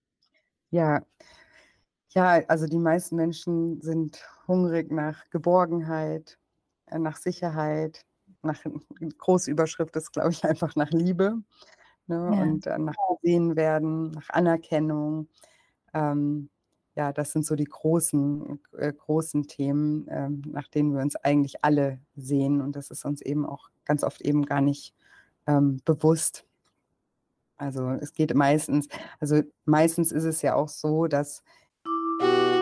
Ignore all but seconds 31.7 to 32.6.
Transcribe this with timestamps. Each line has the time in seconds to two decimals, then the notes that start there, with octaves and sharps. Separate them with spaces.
31.85 E4 D6
32.21 B2 F#4 G4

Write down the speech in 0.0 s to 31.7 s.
Ja, ja, also die meisten Menschen sind hungrig nach Geborgenheit, äh, nach Sicherheit, nach Großüberschrift ist, glaube ich, einfach nach Liebe ne? ja. und äh, nach gesehen werden, nach Anerkennung. Ähm, ja, das sind so die großen, äh, großen Themen, äh, nach denen wir uns eigentlich alle sehen. Und das ist uns eben auch ganz oft eben gar nicht ähm, bewusst. Also es geht meistens, also meistens ist es ja auch so, dass